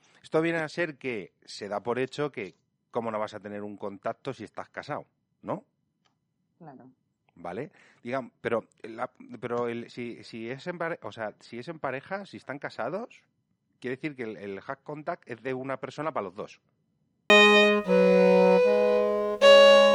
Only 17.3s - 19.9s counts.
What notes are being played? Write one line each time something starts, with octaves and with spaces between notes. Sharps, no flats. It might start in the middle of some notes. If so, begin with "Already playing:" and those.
Already playing: G#3 D#5
F#3 B4
G#3
G#3 C#5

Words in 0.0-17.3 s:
Esto viene a ser que se da por hecho que cómo no vas a tener un contacto si estás casado, ¿no? Claro. ¿Vale? Digamos, pero la- pero el- si, si es en pare- o sea, si es en pareja, si están casados, quiere decir que el, el hack contact es de una persona para los dos.